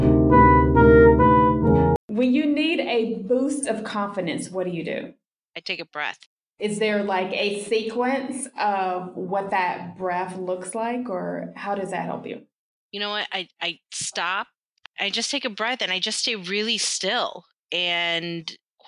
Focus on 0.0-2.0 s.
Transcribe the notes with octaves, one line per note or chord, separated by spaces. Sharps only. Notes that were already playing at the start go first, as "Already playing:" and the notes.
Already playing: D2 C3 D#3
D2 C3 D#3 B4
D2 C3 D#3 A#4
D2 C3 D#3 B4
E2 C#3 E3 G#3 C#4 A#4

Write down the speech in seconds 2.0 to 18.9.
When you need a boost of confidence, what do you do? I take a breath. Is there like a sequence of what that breath looks like, or how does that help you? You know what? I, I stop, I just take a breath and I just stay really still and